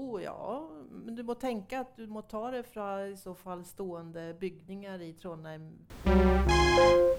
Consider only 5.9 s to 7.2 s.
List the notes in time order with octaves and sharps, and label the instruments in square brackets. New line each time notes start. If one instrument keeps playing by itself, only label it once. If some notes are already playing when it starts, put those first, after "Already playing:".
[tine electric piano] C2 [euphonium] F#3 [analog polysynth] G3
[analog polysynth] G#1 G#5 C6 [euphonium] F4
[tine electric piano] C5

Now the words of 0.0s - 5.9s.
ja. Men du må tenke at du må ta det fra i så fall stående bygninger i Trondheim